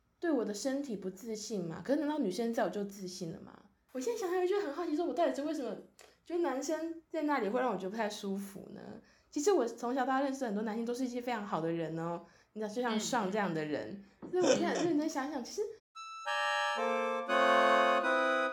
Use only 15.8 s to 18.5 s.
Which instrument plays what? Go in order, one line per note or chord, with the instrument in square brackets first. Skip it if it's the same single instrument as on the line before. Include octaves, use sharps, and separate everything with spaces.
[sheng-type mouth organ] E6
D5 G#5 A#5 E6 G6
A#3 A4 C5 D6
A3 C4 F4 C#5 D#6 F#6
C4 E4 B4 D#6